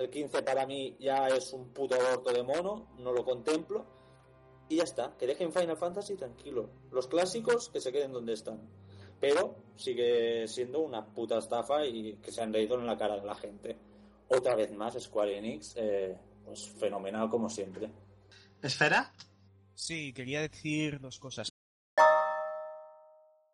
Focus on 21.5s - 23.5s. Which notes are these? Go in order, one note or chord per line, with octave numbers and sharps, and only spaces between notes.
D#5 G5 A#5 C#6 D#6 E6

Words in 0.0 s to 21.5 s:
El 15 para mí ya es un puto aborto de mono, no lo contemplo. Y ya está, que dejen Final Fantasy tranquilo. Los clásicos que se queden donde están. Pero sigue siendo una puta estafa y que se han reído en la cara de la gente. Otra vez más, Square Enix, eh, pues fenomenal como siempre. ¿Esfera? Sí, quería decir dos cosas.